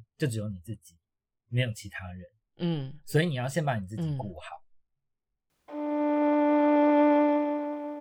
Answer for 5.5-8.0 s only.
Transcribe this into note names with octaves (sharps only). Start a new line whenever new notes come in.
D4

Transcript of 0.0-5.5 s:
就只有你自己，没有其他人。嗯，所以你要先把你自己顾好。